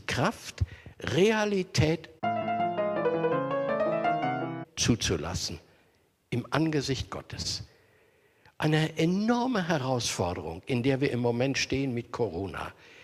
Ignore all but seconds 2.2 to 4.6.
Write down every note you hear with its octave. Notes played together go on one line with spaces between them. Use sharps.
A2 F5
E5
A2
F5
F3 F5
G#3 D#5
E3 D5
B4
E3
B4
C#3 C5
C#3 C#5
A3 D5
D#5
E3
E5
D#3 F5
C3 F#5
E3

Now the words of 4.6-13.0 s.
zuzulassen im Angesicht Gottes. Eine enorme Herausforderung, in der wir im Moment stehen mit Corona.